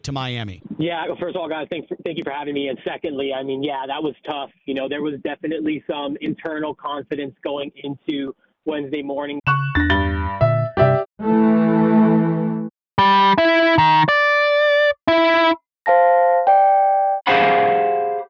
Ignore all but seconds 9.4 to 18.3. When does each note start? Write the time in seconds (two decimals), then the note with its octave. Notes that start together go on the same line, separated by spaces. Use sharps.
9.47 C#3 C#6 F#6 E7
9.75 E2 D4 A6 A#6
9.90 G2 A6 G7
10.41 A#2 D3 E5
10.77 G2 C3 G4 D5 E5
11.24 E3 A3
12.99 G3
13.38 E4
13.78 D#3
14.09 D5
15.08 E4
15.86 C5 F5 A5 A#6
16.47 D5 G5
17.27 G4 G#4 C5 F5 F#5 B5